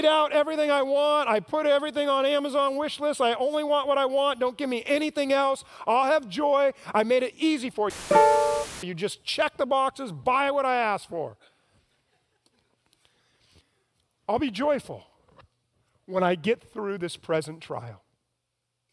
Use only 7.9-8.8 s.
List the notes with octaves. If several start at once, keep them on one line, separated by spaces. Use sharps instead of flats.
A4 A#4 D5